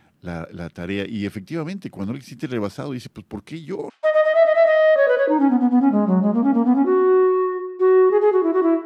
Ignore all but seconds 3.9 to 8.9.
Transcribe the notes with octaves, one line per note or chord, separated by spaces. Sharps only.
D#5
D#5
D#5
E5
D#5
E5
D#5
C#5
B4
C#5
D#4
C#4
B3
B3
B3
C#4
G#3
F#3
G#3
A#3
C#4
A#3
B3
C#4
F#4
F#4
G#4
G#4
F#4
E4
F#4
E4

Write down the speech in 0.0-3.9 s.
la, tarea. Y efectivamente, cuando él se siente rebasado, dice, pues ¿por qué yo?